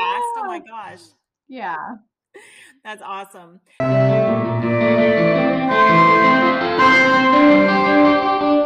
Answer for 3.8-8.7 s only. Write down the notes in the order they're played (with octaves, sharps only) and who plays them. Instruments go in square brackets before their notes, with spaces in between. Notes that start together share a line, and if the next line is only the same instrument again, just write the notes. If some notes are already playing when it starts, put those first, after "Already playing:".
Already playing: [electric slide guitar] C3 [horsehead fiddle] E5
[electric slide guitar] G3
A3
A#2
A#2
[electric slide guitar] A#2 [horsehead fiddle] D5
[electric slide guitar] A3
A3
E3
C4
C4
[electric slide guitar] A3 [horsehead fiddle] C5
[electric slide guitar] E3
A3
C4
F4
A4
[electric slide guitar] C4 [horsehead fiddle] C5
[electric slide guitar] C4
C4
[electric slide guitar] D4 [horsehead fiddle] C5
[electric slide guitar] G3
G4
D4
G4
G4
D4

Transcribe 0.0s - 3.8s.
fast. Oh my gosh. Yeah. That's awesome.